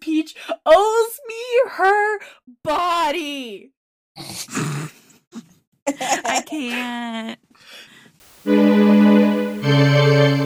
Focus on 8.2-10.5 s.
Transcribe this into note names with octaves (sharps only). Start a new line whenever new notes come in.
G#3 D4 B4
C#3 A4 D5 C6 G6 C#7